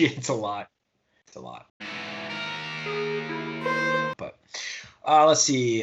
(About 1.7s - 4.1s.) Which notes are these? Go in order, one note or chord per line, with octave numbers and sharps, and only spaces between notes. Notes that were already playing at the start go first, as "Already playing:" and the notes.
G#2 E3
D#2 A#4
G#4
E4
C5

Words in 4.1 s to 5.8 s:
But uh, let's see.